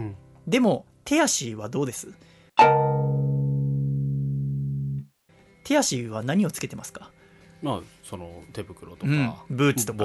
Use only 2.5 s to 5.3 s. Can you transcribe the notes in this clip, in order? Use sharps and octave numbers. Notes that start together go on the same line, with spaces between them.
C#2 A#4 D#5 F#5 A5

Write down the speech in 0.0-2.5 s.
うん。うんでも手足はどうです？